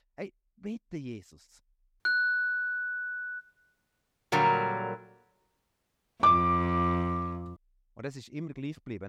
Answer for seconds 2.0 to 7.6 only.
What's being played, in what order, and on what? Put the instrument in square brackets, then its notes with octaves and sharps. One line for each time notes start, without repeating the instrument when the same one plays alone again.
[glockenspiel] F#6
[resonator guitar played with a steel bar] A#2 D3 F#3 G3 A#4
[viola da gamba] F2 [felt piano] D6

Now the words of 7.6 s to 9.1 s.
Und das ist immer gleich geblieben.